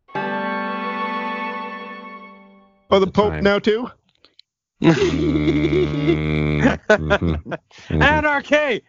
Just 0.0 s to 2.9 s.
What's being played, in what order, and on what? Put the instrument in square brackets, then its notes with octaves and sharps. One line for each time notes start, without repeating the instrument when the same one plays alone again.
[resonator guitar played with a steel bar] G3 [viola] A3 B3 [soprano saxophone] A5 [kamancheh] C#6